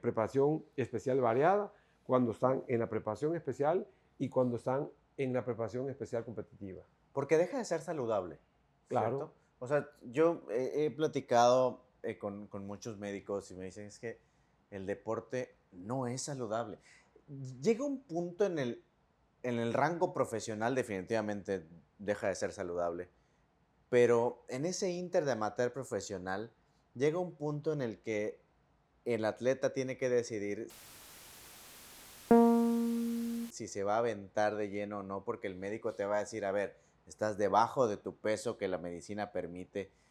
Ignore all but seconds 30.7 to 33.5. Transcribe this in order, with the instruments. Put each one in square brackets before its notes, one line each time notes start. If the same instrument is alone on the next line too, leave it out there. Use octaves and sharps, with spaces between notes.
[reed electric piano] A#3